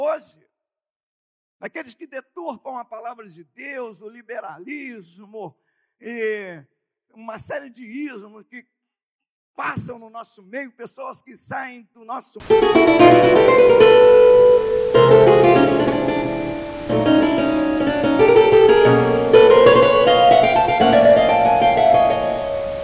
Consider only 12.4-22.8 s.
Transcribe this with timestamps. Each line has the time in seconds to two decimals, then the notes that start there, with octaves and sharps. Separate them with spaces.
12.50 G4 A4
12.62 F#4 G#4
12.75 E4 F#4
12.87 D4 E4
12.99 B2 G3 B3 D#4 F4
13.11 E4 F#4
13.23 E4 F#4
13.35 G4 A4
13.48 C5
13.58 B4
13.69 A#4
13.80 A4 B4
14.94 C3 E3 G#3 A#4 C5
15.11 G4 A4
15.27 F#4 G#4
15.43 F4 G4
15.55 C#4 D#4
15.67 C#4
15.79 D4
15.88 C#4
15.92 D4
16.08 D4
16.25 D4
16.89 A#2 F#3 A3 C#4 D#4
17.06 C#4 D#4
17.22 D4 E4
17.38 C#4 D#4
17.80 C#4
17.87 D4
18.03 C#4 D#4
18.19 G4 A4
18.28 A#4
18.36 G4 A4
18.52 G4 A4
18.68 G#4 A#4
18.84 B2 F#3 A#3 C#4
19.33 A4 B4
19.50 A#4 C5
19.66 B4 C#5
19.75 C5
19.82 B4 C#5
20.06 D#5 F5
20.31 E5 F#5
20.43 F5 G5
20.55 G5 A5
20.68 F5 G5
20.80 A2 F3 A#3 C#4 E5 F#5
20.93 D5 E5
21.05 D5 E5
21.16 D#5 F5
21.29 G5 A5
21.45 F#5 G#5
21.61 F5 G5
21.77 E5 F#5
21.94 C#5 D#5
22.10 C#5 D#5